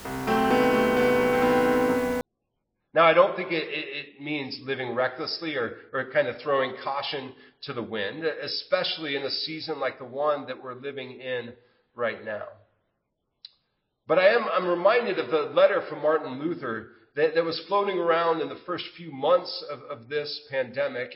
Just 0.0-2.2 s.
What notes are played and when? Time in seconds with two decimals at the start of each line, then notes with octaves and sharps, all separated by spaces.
0.05 C2
0.27 F#3 A3 C4
0.50 D#3 B3
0.73 C3 A3
0.96 C2 B3
1.19 F#3
1.33 C4
1.42 D#3 B3
1.65 C3
1.88 F#2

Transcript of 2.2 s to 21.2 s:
Now, I don't think it, it, it, means living recklessly or, or kind of throwing caution to the wind, especially in a season like the one that we're living in right now. But I am, I'm reminded of the letter from Martin Luther that, that was floating around in the first few months of, of this pandemic.